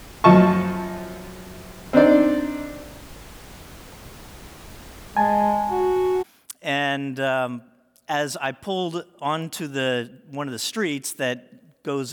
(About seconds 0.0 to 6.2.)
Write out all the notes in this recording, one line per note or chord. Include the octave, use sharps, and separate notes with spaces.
F#2 F3 D#5 A5 C#6
C4 D4 D#4 D5
G#3 G#5 A5
F#4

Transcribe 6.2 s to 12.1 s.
and um, as I pulled onto the one of the streets that goes